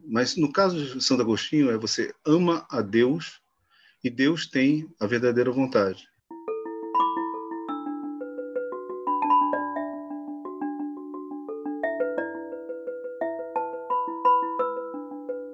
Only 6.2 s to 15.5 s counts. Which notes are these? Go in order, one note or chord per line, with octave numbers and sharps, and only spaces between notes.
E4
A4
E4
E4
B5
E4 D6
E4
A4
E4
D4 E6
D4
D4
B4
B4
B4
F#4
F#4
D4 B5
D4 A5
B5
D4
D5
D4
D4 E5
D4
D4
D4
F#4
D4
D4
F#4
F#4
D4
A4
D4
E4 E5
B4
E4 D5
E4
B4
B4
B4
B4
E4 E5
B4
B4 A5
B4
B4 B5
E4
B4 B5
E4
B4 E6
B4
D4
D4
B4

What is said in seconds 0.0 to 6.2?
Mas no caso de Santo Agostinho, é você ama a Deus e Deus tem a verdadeira vontade.